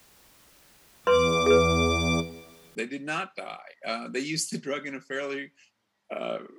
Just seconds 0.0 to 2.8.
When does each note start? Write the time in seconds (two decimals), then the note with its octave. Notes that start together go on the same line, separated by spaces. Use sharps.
1.07 E2 B4 C6 D6
1.46 G#4 B4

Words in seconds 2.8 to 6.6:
They did not die. Uh, they used the drug in a fairly uh,